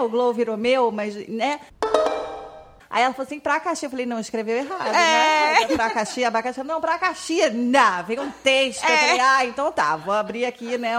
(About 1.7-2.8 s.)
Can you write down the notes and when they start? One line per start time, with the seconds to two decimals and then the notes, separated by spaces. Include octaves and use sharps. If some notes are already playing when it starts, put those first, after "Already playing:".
1.82 A4
1.94 D#5
2.06 G5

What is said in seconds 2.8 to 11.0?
Aí ela falou assim, Pracaxi. Eu falei, não, escreveu errado, É. né? Pracaxi, abacaxi. Não, Pracaxi, não, veio um texto. Eu É. falei, ah, então tá, vou abrir aqui, né?